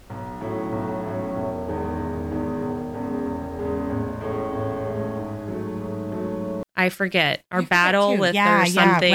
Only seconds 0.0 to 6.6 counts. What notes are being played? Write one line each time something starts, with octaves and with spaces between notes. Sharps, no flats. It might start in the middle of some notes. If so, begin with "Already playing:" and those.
B1
A2 F#3 C#4 E4
B1
A2 F#3 C#4 E4
E1
E2 D#3 G#3
E1
E2 D#3 G#3
E1
E2 C#3 G#3
E1
E2 C#3 G#3
A1
A2 G#3 C#4
A1
A2 G#3 C#4
G#2
F#3 A3
G#2
F#3 A3